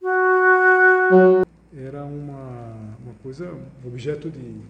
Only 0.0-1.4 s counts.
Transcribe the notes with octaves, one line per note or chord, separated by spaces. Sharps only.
F#4
F#3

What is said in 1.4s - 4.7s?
era uma, uma coisa, um objeto de.